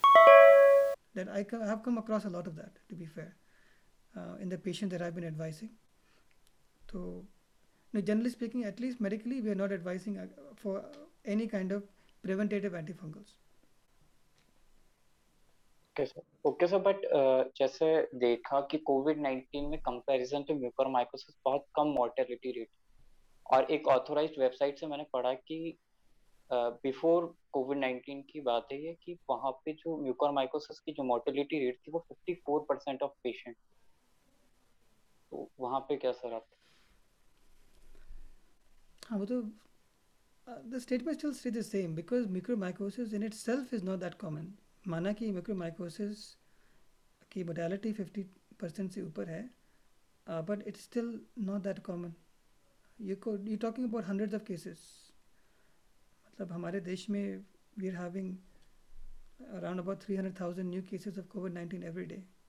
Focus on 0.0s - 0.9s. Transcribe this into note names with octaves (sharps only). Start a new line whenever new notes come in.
C#6
E5
C#5